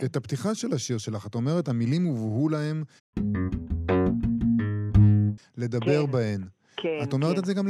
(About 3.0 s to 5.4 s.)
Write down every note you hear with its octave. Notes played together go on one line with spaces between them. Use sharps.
G#2
F#2
E2
E2
F#2
A#2
A#2
A#2
G#2
G#2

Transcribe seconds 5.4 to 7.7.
לדבר כן. בהן. כן. את אומרת כן, את זה גם כן.